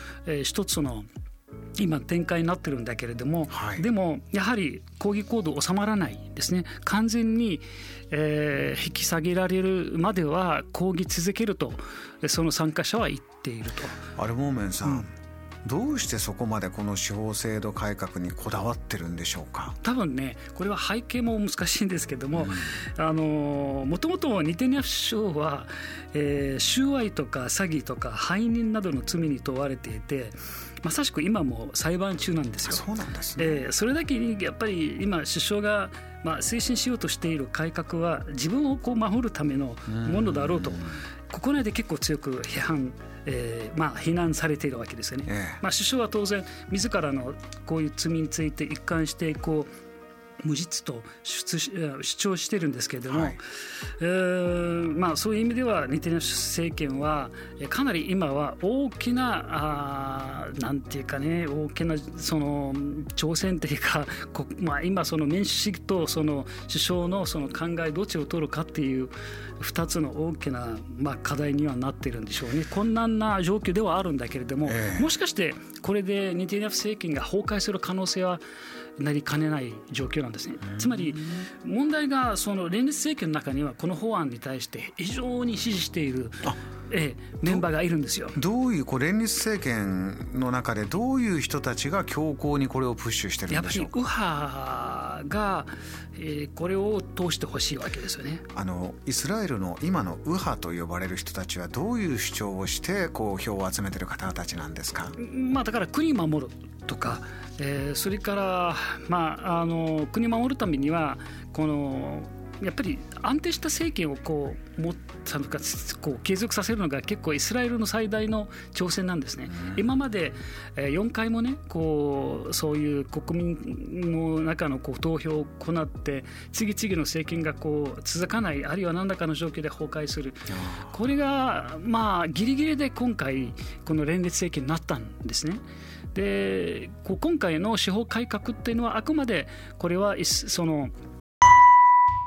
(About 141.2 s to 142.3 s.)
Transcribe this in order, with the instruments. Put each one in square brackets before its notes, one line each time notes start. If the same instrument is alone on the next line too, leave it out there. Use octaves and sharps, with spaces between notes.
[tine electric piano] B5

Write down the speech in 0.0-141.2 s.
えー、一つの今展開になってるんだけれども、はい、でもやはり抗議行動収まらないんですね。完全に、えー、引き下げられるまでは抗議続けるとその参加者は言っていると。アルモーメンさん、うんどうしてそこまでこの司法制度改革にこだわってるんでしょうか？多分ねこれは背景も難しいんですけども、うん、あのもともとニテニヤフ首相は、えー、収賄とか詐欺とか背任などの罪に問われていてまさしく今も裁判中なんですよ。そうなんですね、えー、それだけにやっぱり今首相がまあ推進しようとしている改革は自分をこう守るためのものだろうと。国内で結構強く批判、えーまあ、非難されているわけですよね。ええ、まあ、首相は当然自らのこういう罪について一貫してこう無実と主張してるんですけれども、はい、えー、まあ、そういう意味ではネタニヤフ政権はかなり今は大きなあなんていうかね大きなその挑戦というか、まあ、今その民主主義とその首相のその考えどっちを取るかっていう 2つの大きな、まあ、課題にはなってるんでしょうね困難な状況ではあるんだけれども、えー、もしかしてこれでネタニヤフ政権が崩壊する可能性は なりかねない状況なんですね。つまり問題がその連立政権の中にはこの法案に対して非常に支持している。ええ、メンバーがいるんですよ。どういうこう連立政権の中でどういう人たちが強硬にこれをプッシュしてるんでしょうか？やっぱり右派が、えー、これを通してほしいわけですよね。あのイスラエルの今の右派と呼ばれる人たちはどういう主張をしてこう票を集めてる方たちなんですか、まあ、だから国守るとかえー、それから、まあ、あの国を守るためにはこのやっぱり安定した政権をこう持ったのかこう継続させるのが結構イスラエルの最大の挑戦なんですね。うん、今まで 4回もねこうそういう国民の中のこう投票を行って次々の政権がこう続かないあるいは何らかの状況で崩壊する これがまあギリギリで今回この連立政権になったんですね。で今回の司法改革っていうのはあくまでこれはその